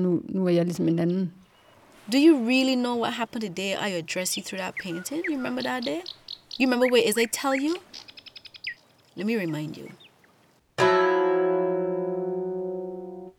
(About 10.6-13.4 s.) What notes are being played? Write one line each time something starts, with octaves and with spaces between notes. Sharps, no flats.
F3 F#3 E4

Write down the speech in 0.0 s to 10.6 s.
Nu, nu er jeg ligesom en anden. Do you really know what happened the day I addressed you through that painting? You remember that day? You remember where as I tell you? Let me remind you.